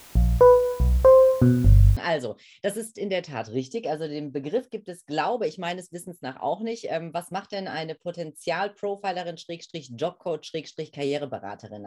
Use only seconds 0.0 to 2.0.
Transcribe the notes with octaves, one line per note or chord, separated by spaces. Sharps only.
A#1
B4
B1
C5
B2
G1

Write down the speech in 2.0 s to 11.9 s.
Also, das ist in der Tat richtig. Also, den Begriff gibt es, glaube ich, meines Wissens nach auch nicht. Ähm, was macht denn eine Potenzialprofilerin, Schrägstrich Jobcoach, Schrägstrich Karriereberaterin?